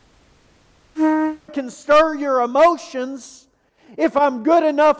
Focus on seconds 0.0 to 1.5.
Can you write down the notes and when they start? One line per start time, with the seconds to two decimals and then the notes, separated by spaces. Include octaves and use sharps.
0.97 D#4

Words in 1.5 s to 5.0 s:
can stir your emotions. If I'm good enough,